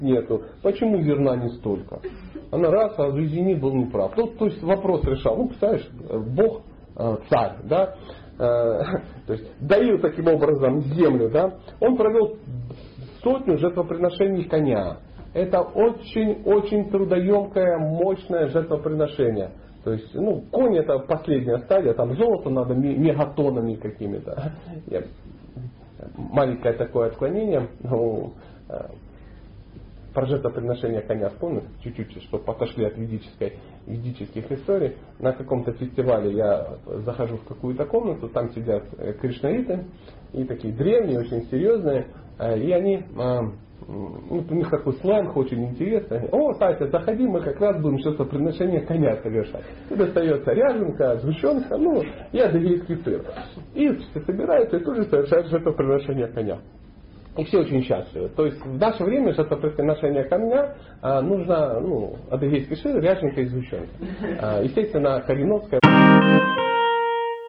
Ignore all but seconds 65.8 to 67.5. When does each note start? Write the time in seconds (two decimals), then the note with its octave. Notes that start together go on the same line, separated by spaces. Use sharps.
65.84 D#3 G3 C4 A#4
66.22 C5
66.58 A#4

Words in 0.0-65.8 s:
Нету. Почему зерна не столько? Она раз, а Зузини был неправ. Ну, то есть вопрос решал. Ну, представляешь, Бог э, царь, да, э, то есть даю таким образом землю, да, он провел сотню жертвоприношений коня. Это очень-очень трудоемкое, мощное жертвоприношение. То есть, ну, конь это последняя стадия, там золото надо мегатонами какими-то. Маленькое такое отклонение. Ну, э, про жертвоприношение коня вспомнил чуть-чуть, чтобы отошли от ведической, ведических историй. На каком-то фестивале я захожу в какую-то комнату, там сидят э, кришнаиты, и такие древние, очень серьезные, э, и они ну, у них такой сленг очень интересный. О, Сася, заходи, мы как раз будем что-то приношение коня совершать. И достается ряженка, сгущенка, ну, адыгейский сыр. И все собираются и тоже совершают что-то приношение коня. И все очень счастливы. То есть в наше время жертвоприношение камня а, нужно ну, адыгейский шир, ряженка и. А, естественно, кореновская